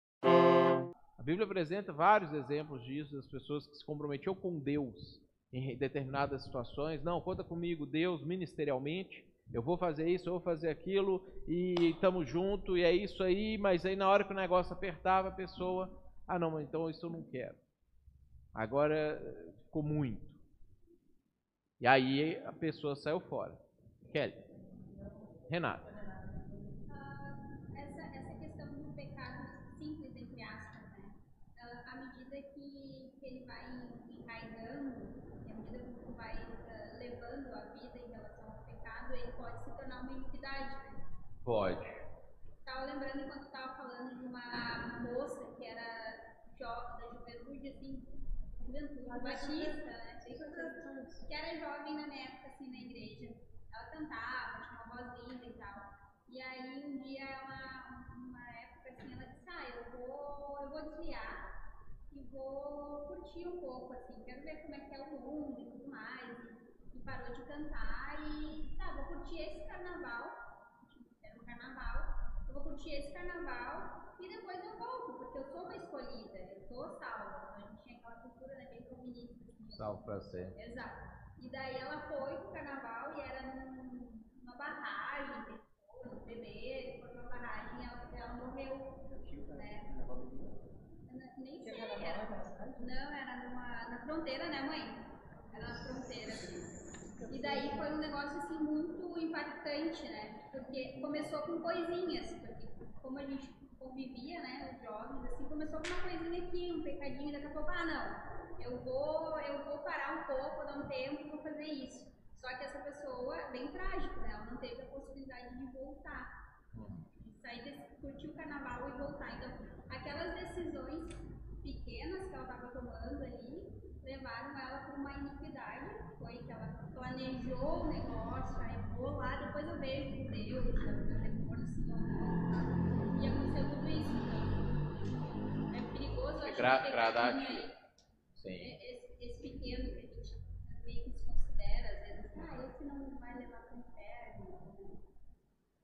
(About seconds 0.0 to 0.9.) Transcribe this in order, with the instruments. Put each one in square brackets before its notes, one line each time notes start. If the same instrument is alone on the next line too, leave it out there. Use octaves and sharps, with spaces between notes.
[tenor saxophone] C3 [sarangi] F3